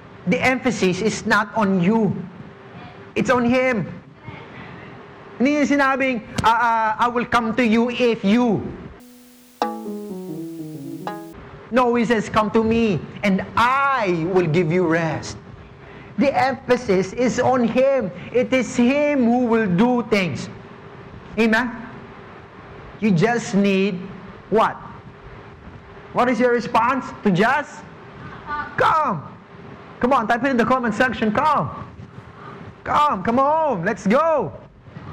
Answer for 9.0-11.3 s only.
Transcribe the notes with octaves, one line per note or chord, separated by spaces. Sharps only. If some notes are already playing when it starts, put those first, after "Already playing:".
Already playing: B3
E3 A3
G#3
F#3
D#3
E3
D#3
C#3
E3
D#3
F#3
E3 G#3